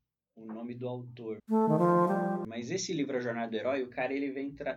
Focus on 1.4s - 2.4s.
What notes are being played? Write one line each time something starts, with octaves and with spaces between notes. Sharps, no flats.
A3
D#3
F3
G3